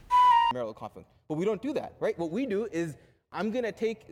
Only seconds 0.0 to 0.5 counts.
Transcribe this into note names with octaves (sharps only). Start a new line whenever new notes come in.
B5
A#5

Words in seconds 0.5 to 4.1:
marital conflict. But we don't do that, right? What we do is, I'm going to take,